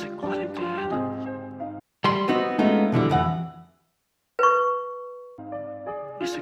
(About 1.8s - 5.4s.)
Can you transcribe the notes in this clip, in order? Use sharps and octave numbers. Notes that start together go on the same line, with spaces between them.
G3 C6
B3 C4 D#4 F#4
G#3 A3 B3 C#4 D#4 F4
B2 D3 E3 G3
F2 E3 F#5
B4 C#6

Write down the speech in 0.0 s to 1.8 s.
é quarentena.